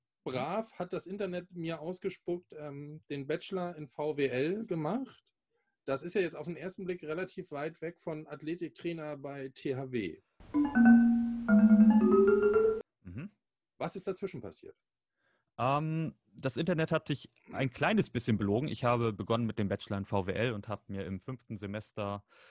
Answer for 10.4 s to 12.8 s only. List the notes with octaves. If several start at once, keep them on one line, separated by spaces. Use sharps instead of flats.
D4
C4
A#3
A#3
G#3
A3
G#3
A3
C4
F#4
G4
G#4
G#4
A4
A#4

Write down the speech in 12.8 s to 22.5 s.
Mhm. Was ist dazwischen passiert? Ähm, das Internet hat dich ein kleines bisschen belogen. Ich habe begonnen mit dem Bachelor in VWL und habe mir im fünften Semester